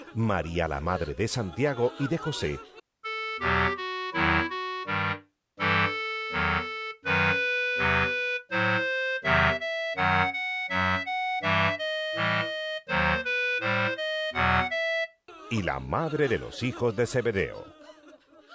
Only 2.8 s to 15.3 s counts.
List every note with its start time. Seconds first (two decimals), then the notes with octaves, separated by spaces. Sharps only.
3.04 A4
3.40 E2 B2 F#3 G4
3.77 F#4
4.13 E2 D#3 F#3 E4
4.50 F#4
4.87 G2 D#3 G3
5.59 G2 E3 G3 A4
6.32 E2 D#3 F#3
7.05 F#2 D#3 F#3 B4
7.78 E2 C3 F#3
8.51 A2 F#3 C5
9.24 E2 C3 D#3 F#3 E5
9.60 E5
9.96 F#2 D#3 F#3 F#5
10.33 F#5
10.69 F#2 F#3 E5
11.06 F#5
11.42 G2 E3 G3 E5
11.79 D#5
12.15 A2 E3 G3
12.88 D#2 D#3 F#3 C5
13.25 B4
13.61 A2 G3 C5
13.97 D#5
14.34 E2 B2 F#3 F#5
14.71 E5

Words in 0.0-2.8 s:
María la madre de Santiago y de José,